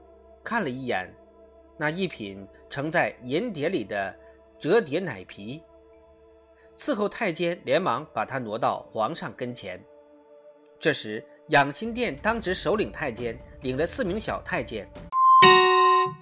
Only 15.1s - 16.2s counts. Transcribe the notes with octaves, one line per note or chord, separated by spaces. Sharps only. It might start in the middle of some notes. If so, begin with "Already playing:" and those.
C6
F#4 F#5 A#5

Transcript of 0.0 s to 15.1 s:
看了一眼那一品盛在银碟里的折叠奶皮。伺候太监连忙把他挪到皇上跟前。这时，养心殿当值首领太监领着四名小太监，